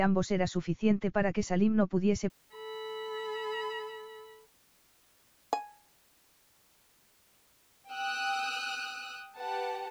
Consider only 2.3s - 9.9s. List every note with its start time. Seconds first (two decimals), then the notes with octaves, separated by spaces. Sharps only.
2.54 A4 B5
5.53 G#5
7.90 G5 D#6 E6 F#6
9.36 G4 B4 F#5 A5